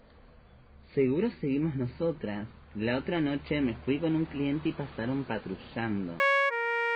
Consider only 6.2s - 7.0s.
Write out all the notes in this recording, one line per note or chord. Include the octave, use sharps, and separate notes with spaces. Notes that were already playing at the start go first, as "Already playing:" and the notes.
Already playing: C#5
A#4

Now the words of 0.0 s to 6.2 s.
Seguro seguimos nosotras. La otra noche me fui con un cliente y pasaron patrullando.